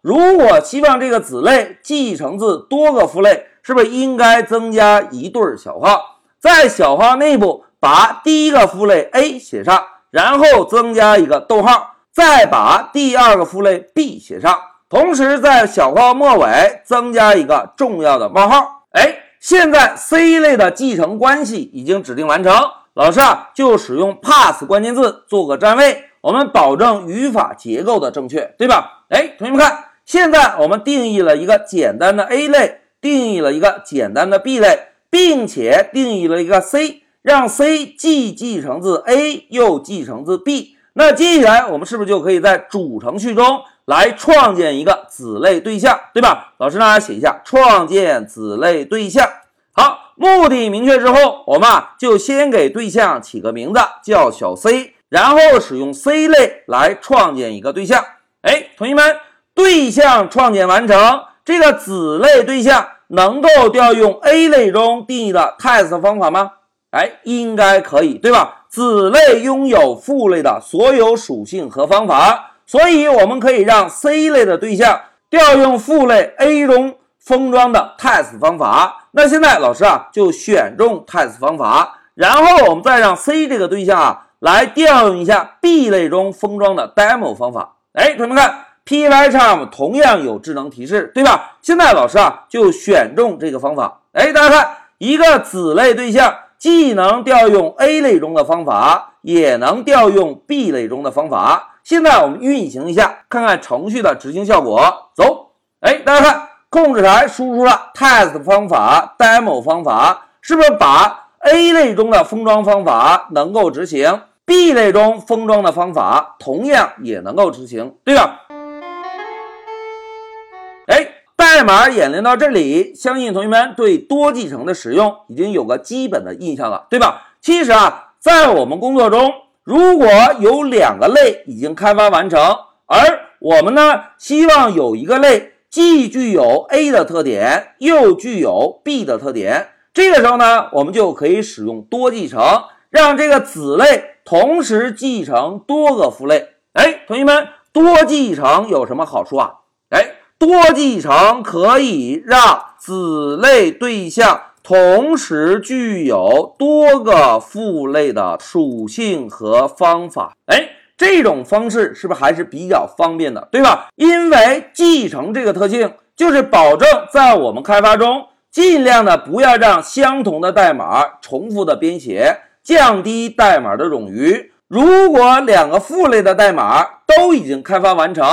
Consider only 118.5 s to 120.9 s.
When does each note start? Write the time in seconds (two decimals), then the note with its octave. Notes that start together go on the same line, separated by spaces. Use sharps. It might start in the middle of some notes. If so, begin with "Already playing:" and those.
Already playing: D4
118.81 F4
119.03 F#4
119.18 G#4
119.24 A4
119.67 A4
120.52 F#4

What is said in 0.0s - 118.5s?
如果希望这个子类继承自多个父类，是不是应该增加一对小号？在小号内部把第一个父类 A 写上，然后增加一个逗号，再把第二个父类 B 写上，同时在小号末尾增加一个重要的冒号。哎，现在 C 类的继承关系已经指定完成，老师啊就使用 pass 关键字做个占位，我们保证语法结构的正确，对吧？哎，同学们看。现在我们定义了一个简单的 A 类，定义了一个简单的 B 类，并且定义了一个 C，让 C 既继承自 A 又继承自 B。那接下来我们是不是就可以在主程序中来创建一个子类对象，对吧？老师呢写一下创建子类对象。好，目的明确之后，我们啊就先给对象起个名字叫小 C，然后使用 C 类来创建一个对象。哎，同学们。对象创建完成，这个子类对象能够调用 A 类中定义的 test 方法吗？哎，应该可以，对吧？子类拥有父类的所有属性和方法，所以我们可以让 C 类的对象 调用父类 A 中封装的 test 方法。那现在老师啊就选中 test 方法，然后我们再让 C 这个对象啊来调用一下 B 类中封装的 demo 方法。哎，同学们看。Pycharm 同样有智能提示，对吧？现在老师啊就选中这个方法。哎，大家看，一个子类对象既能调用 A 类中的方法，也能调用 B 类中的方法。现在我们运行一下，看看程序的执行效果。走，哎，大家看，控制台输出了 test 方法、demo 方法，是不是把 A 类中的封装方法能够执行？B 类中封装的方法同样也能够执行，对吧？